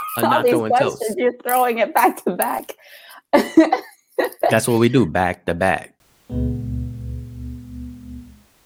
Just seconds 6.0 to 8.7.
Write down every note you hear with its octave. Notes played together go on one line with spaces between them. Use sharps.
C#2 A#2 G#3 B3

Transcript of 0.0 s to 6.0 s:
not throwing toast? You're throwing it back to back. That's what we do, back to back.